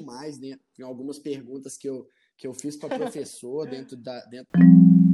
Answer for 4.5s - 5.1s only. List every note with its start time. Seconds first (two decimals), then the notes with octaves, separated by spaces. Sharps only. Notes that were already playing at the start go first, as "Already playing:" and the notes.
4.54 F3
4.58 C4
4.61 G3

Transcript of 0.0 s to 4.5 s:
demais né, em algumas perguntas que eu, que eu fiz para professor dentro da, dentro